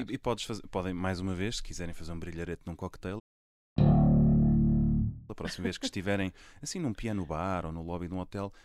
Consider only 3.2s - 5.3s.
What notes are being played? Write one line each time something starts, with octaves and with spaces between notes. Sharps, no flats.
D1